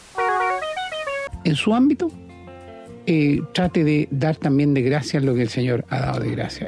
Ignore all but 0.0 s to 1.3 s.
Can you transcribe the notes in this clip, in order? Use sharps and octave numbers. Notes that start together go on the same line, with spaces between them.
F#4 A#4
G#4
A#4
C#5
D#5
F#5
D#5
C#5